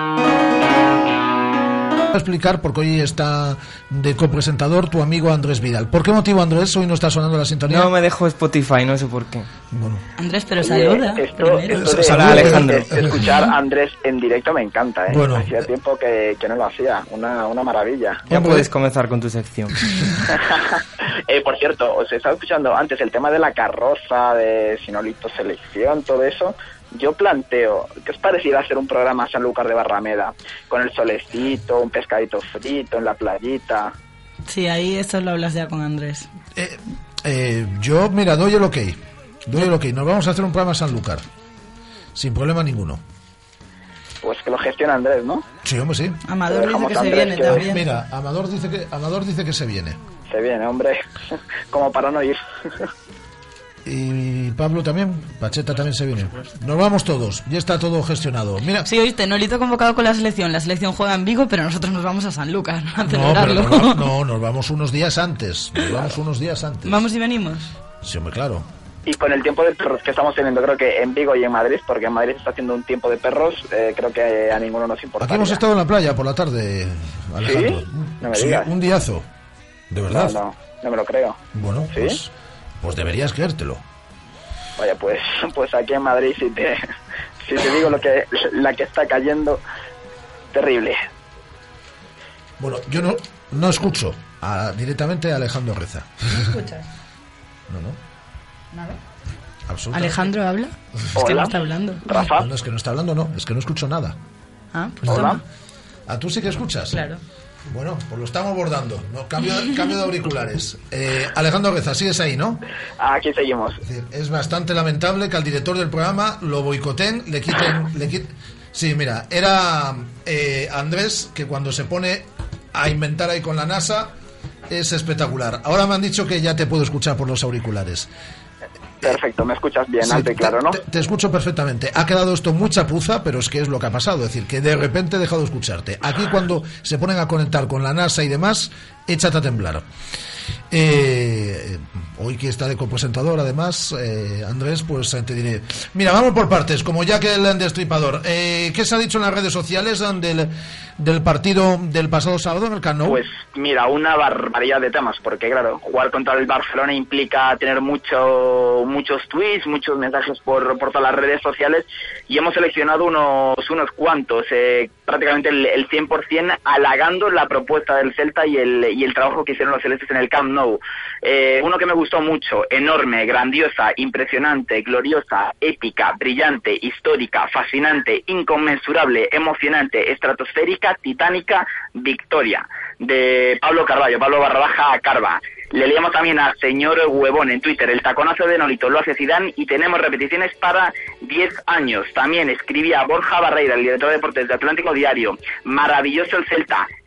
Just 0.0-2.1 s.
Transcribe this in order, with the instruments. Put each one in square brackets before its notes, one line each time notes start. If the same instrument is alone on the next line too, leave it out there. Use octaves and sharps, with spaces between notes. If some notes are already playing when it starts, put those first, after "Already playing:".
Already playing: [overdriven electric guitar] D#3
[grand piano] B3
D#4
C#4
D#4
B3
[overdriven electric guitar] C#3 [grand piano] D#4
[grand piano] C#4
D#4
[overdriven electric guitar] B2
[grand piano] C#4
D#4
E4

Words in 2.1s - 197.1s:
a explicar porque hoy está de copresentador tu amigo Andrés Vidal. ¿Por qué motivo, Andrés, hoy no está sonando la sintonía? No me dejo Spotify, no sé por qué. Andrés, pero Oye, saluda. Esto, primero. esto de, Alejandro. escuchar a Andrés en directo me encanta, ¿eh? Bueno. Hacía tiempo que, que no lo hacía. Una, una maravilla. Ya puedes comenzar con tu sección. Eh, por cierto, os estaba escuchando antes el tema de la carroza, de Sinolito Selección, todo eso. Yo planteo, ¿qué os pareciera hacer un programa a Sanlúcar de Barrameda? Con el solecito, un pescadito frito en la playita. Sí, ahí esto lo hablas ya con Andrés. Eh, yo, mira, doy el ok. Doy el ok. Nos vamos a hacer un programa Sanlúcar. Sin problema ninguno. Pues que lo gestiona Andrés, ¿no? Sí, hombre, sí. Amador dice que se viene que- también. Mira, Amador dice que Amador dice que se viene. Se viene, hombre. Como para no ir. Y Pablo también, Pacheta también se viene. Nos vamos todos, ya está todo gestionado. Mira, Sí, oíste, Nolito convocado con la selección. La selección juega en Vigo, pero nosotros nos vamos a San Lucas a no, celebrarlo. nos vamos, no, nos vamos unos días antes. Nos vamos unos días antes. Vamos y venimos. Sí, hombre, claro. Y con el tiempo de perros que estamos teniendo, creo que en Vigo y en Madrid, porque en Madrid está haciendo un tiempo de perros, eh, creo que a ninguno nos importa. Aquí hemos estado en la playa por la tarde, Alejandro. ¿Sí? No me Sí, digas. un diazo. De verdad. No, no, no me lo creo. Bueno, ¿Sí? pues, pues deberías creértelo. Vaya, pues, pues aquí en Madrid, si te, si te digo lo que, la que está cayendo, terrible. Bueno, yo no, no escucho a- directamente a Alejandro Reza. escuchas? No, no. Nada. absolutamente. ¿Alejandro habla? Es que no está hablando. No, no, es que no está hablando, no. Es que no escucho nada. Ah, pues toma. ¿A tú sí que escuchas? Claro. Bueno, pues lo estamos bordando. No, cambio, cambio de auriculares. Eh, Alejandro Reza, sigues ahí, ¿no? Aquí seguimos. Es, decir, es bastante lamentable que al director del programa lo boicoten, le quiten... Le quit- Sí, mira, era eh, Andrés que cuando se pone a inventar ahí con la NASA es espectacular. Ahora me han dicho que ya te puedo escuchar por los auriculares. Perfecto, me escuchas bien, Sí, alto y claro, ¿no? Te, te escucho perfectamente. Ha quedado esto muy chapuza, pero es que es lo que ha pasado. Es decir, que de repente he dejado de escucharte. Aquí cuando se ponen a conectar con la NASA y demás, échate a temblar. Eh, hoy que está de copresentador, además, eh, Andrés, pues eh, te diré. Mira, vamos por partes, como ya que el destripador. Eh, ¿Qué se ha dicho en las redes sociales eh, del, del partido del pasado sábado en el Camp Nou? Pues mira, una barbaridad de temas, porque claro, jugar contra el Barcelona implica tener mucho, muchos tweets, muchos mensajes por, por todas las redes sociales y hemos seleccionado unos, unos cuantos, eh, prácticamente el, el 100% halagando la propuesta del Celta y el, y el trabajo que hicieron los celestes en el Camp Nou. Eh, uno que me gustó mucho, enorme, grandiosa, impresionante, gloriosa, épica, brillante, histórica, fascinante, inconmensurable, emocionante, estratosférica, titánica, victoria de Pablo Carballo, Pablo Barrabaja Carva. Le leíamos también a señor Huevón en Twitter, el taconazo de Nolito lo hace Zidane y tenemos repeticiones para 10 años. También escribía Borja Barreira, el director de deportes de Atlántico Diario, maravilloso el Celta,